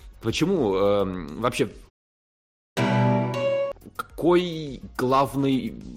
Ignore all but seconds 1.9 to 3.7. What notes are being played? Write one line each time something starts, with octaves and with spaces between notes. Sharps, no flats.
B2 G3 E4 A#4
C#5